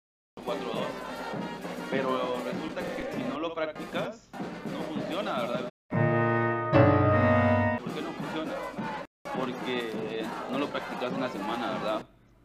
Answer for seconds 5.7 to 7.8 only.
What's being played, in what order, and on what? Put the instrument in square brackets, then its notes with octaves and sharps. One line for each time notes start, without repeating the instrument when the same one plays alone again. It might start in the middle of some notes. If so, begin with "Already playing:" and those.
[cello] A#2 [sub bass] D3 [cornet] D#5
[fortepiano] B1 D4 C#5 [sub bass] G2
[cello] A#3 B3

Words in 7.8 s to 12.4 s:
¿Por qué no funciona? Porque no lo practicas una semana, ¿verdad?